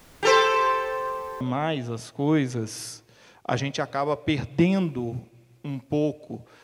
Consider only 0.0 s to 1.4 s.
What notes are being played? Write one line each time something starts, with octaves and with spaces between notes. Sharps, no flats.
G4 A4 C5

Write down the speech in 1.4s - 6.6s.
mais as coisas, a gente acaba perdendo um pouco